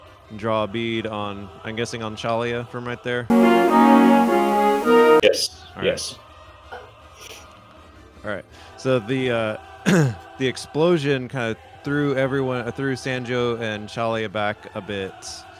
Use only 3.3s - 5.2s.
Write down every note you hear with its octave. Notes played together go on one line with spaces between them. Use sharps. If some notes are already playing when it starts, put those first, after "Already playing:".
Already playing: F#3 A#3 C#4
F4
F#3 A#3 C#4 D#4
G#3 C#4 F4
G#4
F3 B3 D#4 A#4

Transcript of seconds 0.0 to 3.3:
and draw a bead on. I'm guessing on Chalia from right there.